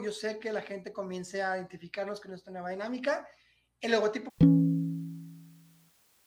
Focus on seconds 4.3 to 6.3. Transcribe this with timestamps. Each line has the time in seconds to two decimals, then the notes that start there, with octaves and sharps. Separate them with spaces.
4.41 E3 C#4